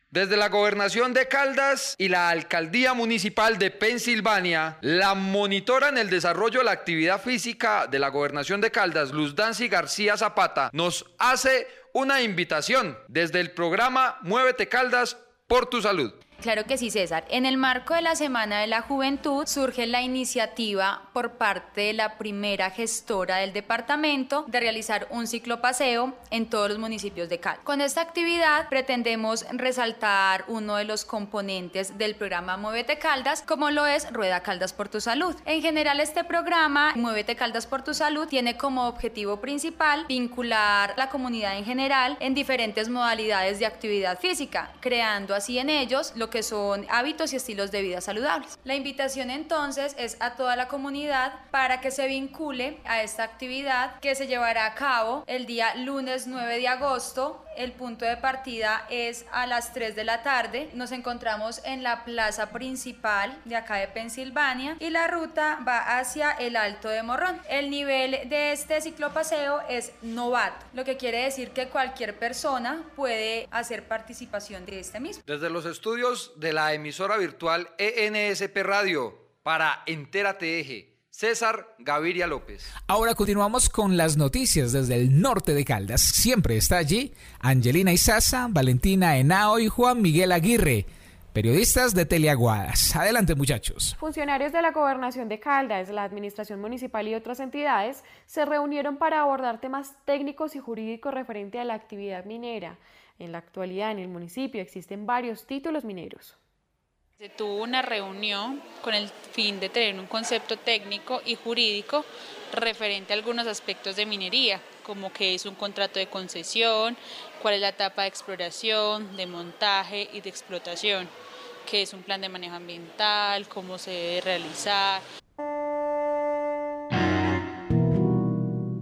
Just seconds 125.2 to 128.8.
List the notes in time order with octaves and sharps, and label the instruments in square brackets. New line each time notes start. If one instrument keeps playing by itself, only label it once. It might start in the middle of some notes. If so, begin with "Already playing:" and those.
[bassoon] D4
[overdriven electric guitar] C#2 F#2 [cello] D#4 F4
[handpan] B2 E3 A#3 E4 A#4
C3 D#3 G3 F#4